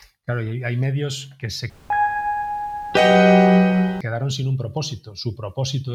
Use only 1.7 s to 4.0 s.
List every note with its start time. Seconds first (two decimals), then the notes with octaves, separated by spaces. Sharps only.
1.90 G#5 G#6
2.95 F#3 G4 B4 D#5 F#5 G5